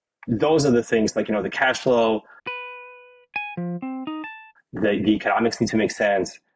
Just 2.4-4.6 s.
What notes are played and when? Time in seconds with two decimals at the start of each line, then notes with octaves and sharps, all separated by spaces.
2.47 B4
3.36 G#5
3.57 F3
3.82 C4
4.07 D#4
4.24 A5